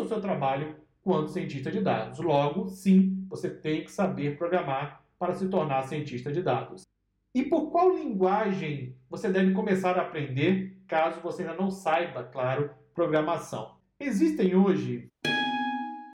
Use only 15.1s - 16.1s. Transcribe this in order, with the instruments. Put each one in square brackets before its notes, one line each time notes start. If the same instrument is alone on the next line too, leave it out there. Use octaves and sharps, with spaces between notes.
[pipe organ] B3 C4 D#4 [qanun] G#5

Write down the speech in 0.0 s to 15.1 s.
é o seu trabalho quanto cientista de dados. Logo, sim, você tem que saber programar para se tornar cientista de dados. E por qual linguagem você deve começar a aprender caso você ainda não saiba, claro, programação? Existem hoje